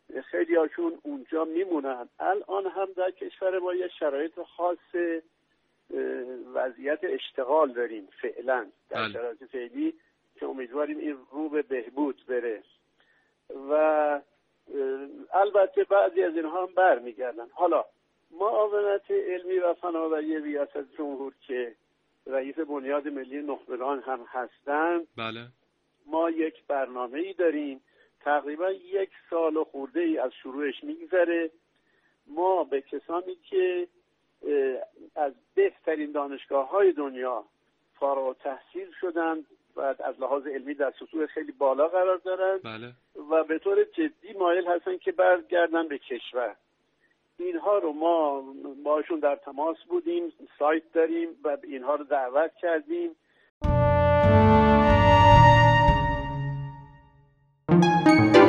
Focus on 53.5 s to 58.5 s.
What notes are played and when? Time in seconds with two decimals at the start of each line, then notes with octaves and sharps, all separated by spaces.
53.64 F2 B2 D4
54.23 G1 D2 A3
54.87 G#1 F2 A#5
55.31 A#2 D#3
55.88 C#3
57.69 D#3 F3
57.82 G#5
58.06 D#4 C#7
58.18 A2
58.34 D4 F4 G4 B4 D5